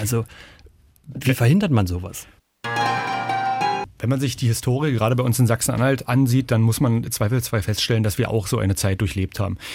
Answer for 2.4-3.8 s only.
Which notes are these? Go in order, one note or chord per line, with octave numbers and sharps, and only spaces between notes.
A#2
G#5
C4 G5
G3
G5
A#2
A#2 G5
C4
G3 G#5